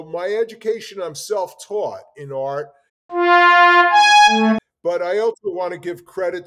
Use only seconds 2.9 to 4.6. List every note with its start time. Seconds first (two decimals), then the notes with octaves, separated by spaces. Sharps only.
3.12 F4
3.91 G#5
4.27 A3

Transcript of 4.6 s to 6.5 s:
but I also want to give credit